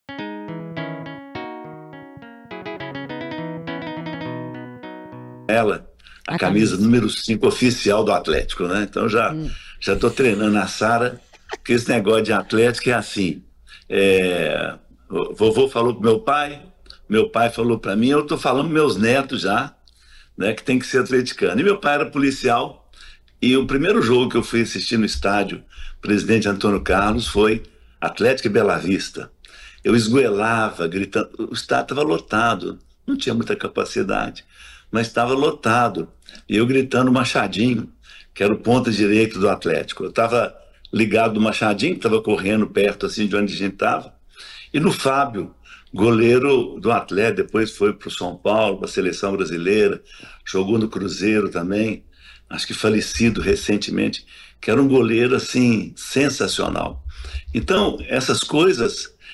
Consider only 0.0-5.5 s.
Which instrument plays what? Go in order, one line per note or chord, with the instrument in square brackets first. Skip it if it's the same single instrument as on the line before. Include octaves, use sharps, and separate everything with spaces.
[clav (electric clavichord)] C#4
G#3 D#4
E3
D#3 C#4 E4
C#4
A#3 D#4 F#4
D#3
C#4
A#3
F#3 E4 G#4
E4 G#4
C#3 C#4 E4
C#4
B3 D#4
E4
D#4
E3
B3 C#4 E4
E4
D#4
E3
D#4
C#4
B2 D#4
B3
F#3 D#4
B2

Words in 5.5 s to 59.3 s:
ela? A, a camisa, camisa, número 5 oficial do Atlético, né? Então já hum. já estou treinando a Sara que esse negócio de atlético é assim. É, vovô falou pro meu pai, meu pai falou para mim, eu estou falando meus netos já, né, que tem que ser atleticano. E meu pai era policial, e o primeiro jogo que eu fui assistir no estádio, presidente Antônio Carlos, foi Atlético e Bela Vista. Eu esgoelava, gritando, o estádio estava lotado, não tinha muita capacidade, mas estava lotado. E eu gritando Machadinho, que era o ponta direito do Atlético. Eu estava ligado do Machadinho, que estava correndo perto assim de onde a gente estava, e no Fábio, goleiro do Atlético, depois foi para o São Paulo, para a seleção brasileira, jogou no Cruzeiro também, acho que falecido recentemente, que era um goleiro assim sensacional. Então, essas coisas